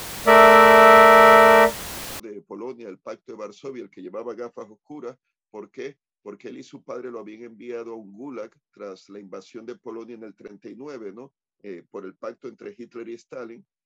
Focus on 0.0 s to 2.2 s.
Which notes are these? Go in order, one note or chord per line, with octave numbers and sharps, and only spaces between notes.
A3 A#4 D5 E5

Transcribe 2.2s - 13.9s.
de Polonia, el Pacto de Varsovia, el que llevaba gafas oscuras. ¿Por qué? Porque él y su padre lo habían enviado a un gulag tras la invasión de Polonia en el 39, ¿no? Eh, por el pacto entre Hitler y Stalin.